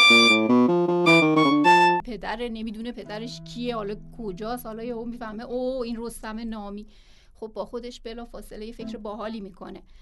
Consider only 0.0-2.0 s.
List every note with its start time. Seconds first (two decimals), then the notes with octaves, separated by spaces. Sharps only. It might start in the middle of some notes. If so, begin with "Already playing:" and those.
Already playing: D6
0.10 A#2
0.30 A2
0.49 B2
0.68 F3
0.88 F3
1.06 E3 D6
1.22 D#3
1.36 D#3 C#6
1.45 C#3
1.51 D3
1.65 F3 A5